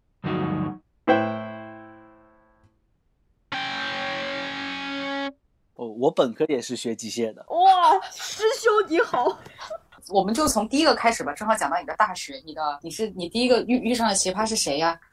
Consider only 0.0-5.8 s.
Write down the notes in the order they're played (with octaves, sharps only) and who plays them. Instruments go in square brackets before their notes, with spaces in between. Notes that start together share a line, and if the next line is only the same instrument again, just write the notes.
[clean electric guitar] D2 G2 F3 F#3 D#4 F#4
[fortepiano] A2 E4 B4 C5 E5 G5
[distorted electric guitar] C#4 G5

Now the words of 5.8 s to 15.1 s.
哦，我本科也是学机械的。哇，师兄你好！我们就从第一个开始吧，正好讲到你的大学，你的你是你第一个遇遇上的奇葩是谁呀？